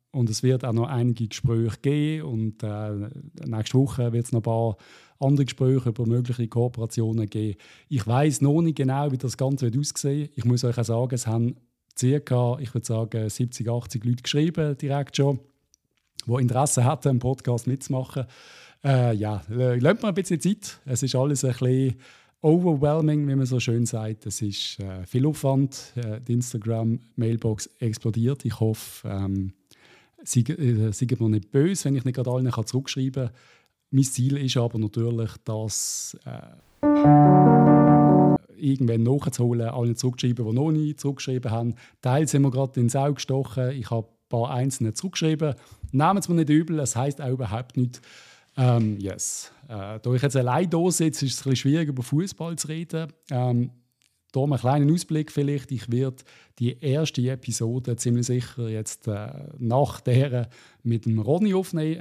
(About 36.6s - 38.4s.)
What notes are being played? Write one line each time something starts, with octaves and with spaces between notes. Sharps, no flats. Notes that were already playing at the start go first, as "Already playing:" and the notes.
D4
D3
F#3
A#3
D4
D3
F#3